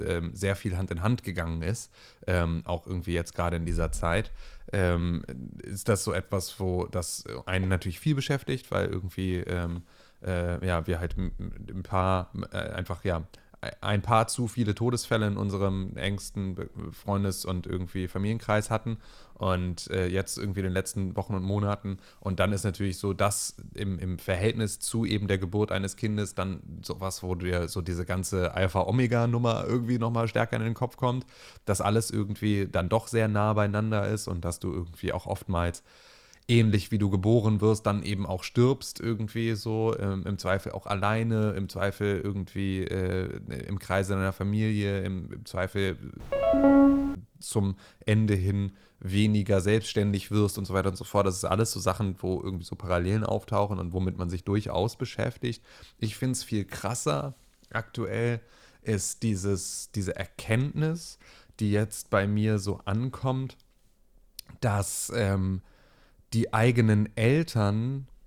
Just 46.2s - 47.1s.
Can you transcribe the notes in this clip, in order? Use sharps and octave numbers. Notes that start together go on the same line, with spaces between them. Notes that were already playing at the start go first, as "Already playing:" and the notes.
C#5
E5
C#4
C#4